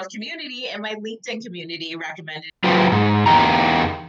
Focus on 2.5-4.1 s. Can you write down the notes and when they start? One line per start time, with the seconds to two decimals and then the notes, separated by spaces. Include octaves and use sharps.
2.64 F#3 F4 G4 B4 C5
2.92 G#2
3.26 E2 G#2 D#4 G4 A#5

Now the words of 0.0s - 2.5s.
of community, in my LinkedIn community recommended